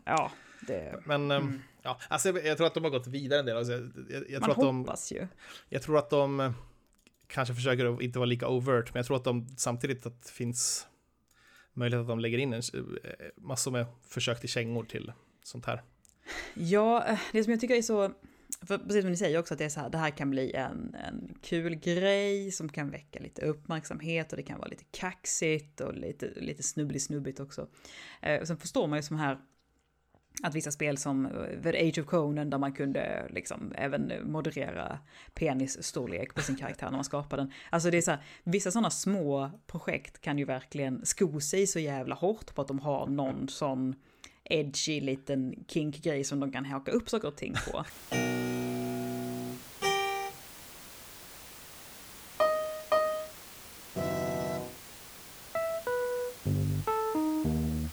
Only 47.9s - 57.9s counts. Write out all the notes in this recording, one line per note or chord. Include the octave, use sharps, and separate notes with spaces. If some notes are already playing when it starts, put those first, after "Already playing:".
B1 A#4
G4 A#4 G5
D#5
D#5
F#1 D#2 B2 E5
E5
B4
G1
A4
D#4
D#2